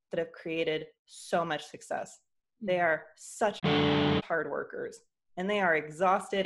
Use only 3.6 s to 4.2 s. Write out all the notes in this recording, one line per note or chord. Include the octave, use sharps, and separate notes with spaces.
F#2 D3 G#3 D4 A4